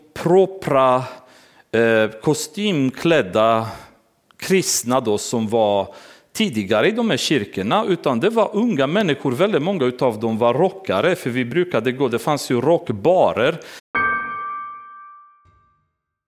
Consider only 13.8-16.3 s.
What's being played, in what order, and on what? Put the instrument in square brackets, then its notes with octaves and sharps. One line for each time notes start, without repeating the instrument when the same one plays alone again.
[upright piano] D6 G6 C#7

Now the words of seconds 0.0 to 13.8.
propra eh, kostymklädda kristna då som var tidigare i de här kyrkorna, utan det var unga människor, väldigt många av dem var rockare, för vi brukade gå, det fanns ju rockbarer,